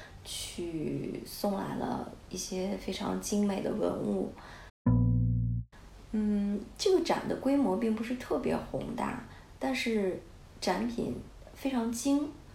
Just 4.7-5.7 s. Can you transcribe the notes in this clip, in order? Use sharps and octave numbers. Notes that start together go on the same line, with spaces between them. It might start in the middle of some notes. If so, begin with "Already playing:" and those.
A#1 B3